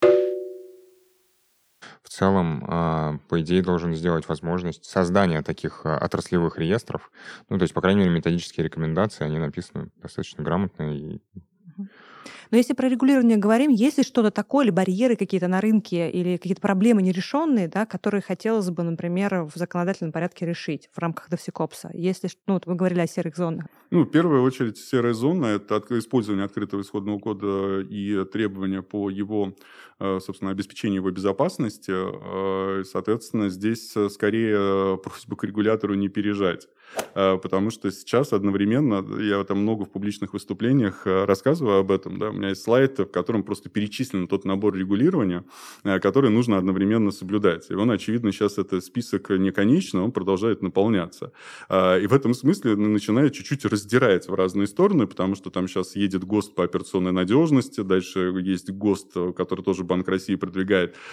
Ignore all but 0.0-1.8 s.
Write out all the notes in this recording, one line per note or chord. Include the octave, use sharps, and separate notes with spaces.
F4 F#4 B4 D5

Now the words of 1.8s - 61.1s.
в целом, а, по идее, должен сделать возможность создания таких а, отраслевых реестров. Ну, то есть, по крайней мере, методические рекомендации, они написаны достаточно грамотно и но если про регулирование говорим, есть ли что-то такое, или барьеры какие-то на рынке, или какие-то проблемы нерешенные, да, которые хотелось бы, например, в законодательном порядке решить в рамках DevSecOps? Если, ну, вот вы говорили о серых зонах. Ну, в первую очередь, серая зона– это использование открытого исходного кода и требования по его, э, собственно, обеспечению его безопасности. Э, соответственно, здесь скорее просьба к регулятору не пережать. Э, потому что сейчас одновременно, я там много в публичных выступлениях рассказываю об этом, да, у меня есть слайд, в котором просто перечислен тот набор регулирования, э, который нужно одновременно соблюдать. И он, очевидно, сейчас это список не конечный, он продолжает наполняться. Э, и в этом смысле начинает чуть-чуть раздирать в разные стороны, потому что там сейчас едет ГОСТ по операционной надежности, дальше есть ГОСТ, который тоже Банк России продвигает